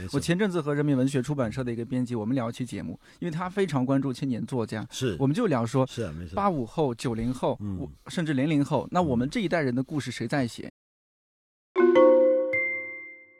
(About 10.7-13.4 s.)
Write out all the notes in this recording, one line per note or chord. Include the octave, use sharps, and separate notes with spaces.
B3 F4 F#4
D#4 C5 C#6
C7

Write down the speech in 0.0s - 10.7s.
我前阵子和人民文学出版社的一个编辑，我们聊一期节目，因为他非常关注青年作家，是，我们就聊说，是。八五后、九零后，甚至零零后，那我们这一代人的故事谁在写？